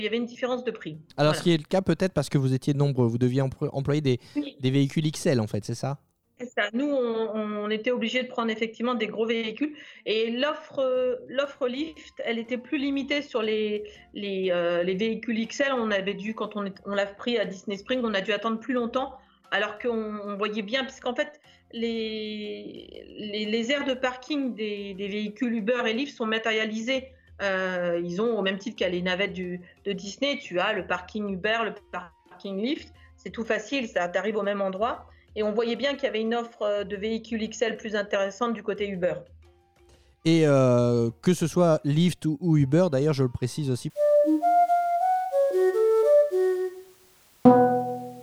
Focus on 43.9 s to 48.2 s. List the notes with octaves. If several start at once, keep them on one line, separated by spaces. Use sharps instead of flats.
D5
D#4
F5
F5
F#5
C#5
F#4
A4
D5
F#4
B3